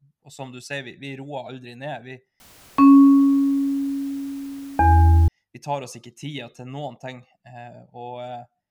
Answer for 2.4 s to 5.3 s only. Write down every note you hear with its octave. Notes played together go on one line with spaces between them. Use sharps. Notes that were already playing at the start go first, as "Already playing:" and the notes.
C#4
E2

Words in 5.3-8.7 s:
vi, tar oss ikke tida til noen ting. Eh, og, eh,